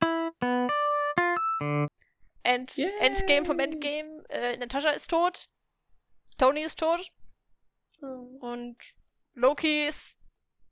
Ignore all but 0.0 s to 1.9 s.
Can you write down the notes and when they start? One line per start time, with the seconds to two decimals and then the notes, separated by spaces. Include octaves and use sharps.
0.02 E4
0.42 B3
0.69 D5
1.18 F4
1.37 E6
1.61 D3